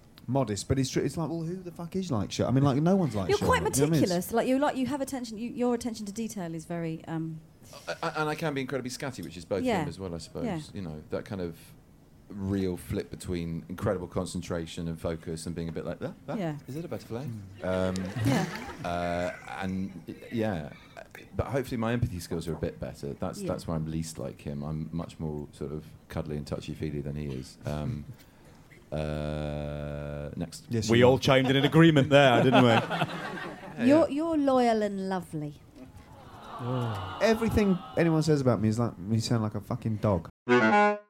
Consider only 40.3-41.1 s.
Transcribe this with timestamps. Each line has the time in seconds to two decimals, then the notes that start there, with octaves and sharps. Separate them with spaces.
40.48 B2
40.59 A2
40.70 G#3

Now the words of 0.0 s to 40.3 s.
modest, but it's true. It's like, well, who the fuck is like Sherlock? I mean, like, no one's like You're Sherlock. quite you know what I mean? It's- meticulous. Like you like you have attention. You, your attention to detail is very. Um, I, and I can be incredibly scatty, which is both Yeah. him as well, I suppose. Yeah. You know that kind of real flip between incredible concentration and focus and being a bit like that. that Yeah. Is it a butterfly? Hmm. Um, Yeah. Uh, and y- yeah, but hopefully my empathy skills are a bit better. That's Yeah. that's where I'm least like him. I'm much more sort of cuddly and touchy feely than he is. Um, Uh, next. we all chimed in in agreement there, didn't we? You're, you're loyal and lovely. Everything anyone says about me is like me sound like a fucking dog.